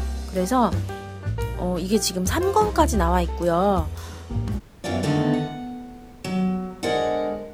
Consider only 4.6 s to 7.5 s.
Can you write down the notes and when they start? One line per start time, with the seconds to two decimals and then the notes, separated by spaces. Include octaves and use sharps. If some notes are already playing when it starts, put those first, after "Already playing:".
4.84 F#2 E3 B3 F4 D5
5.03 E2 D3 D#3 A3 B3
5.33 F#5
6.24 F#3
6.83 D3 G#3 A#4 C5 D5 F#5